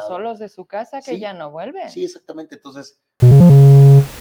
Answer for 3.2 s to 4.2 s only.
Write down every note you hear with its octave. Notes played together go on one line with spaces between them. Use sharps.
B2
C#3
F3
C#3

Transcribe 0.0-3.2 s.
O solos de su casa que ya no vuelven. Sí, exactamente. Entonces,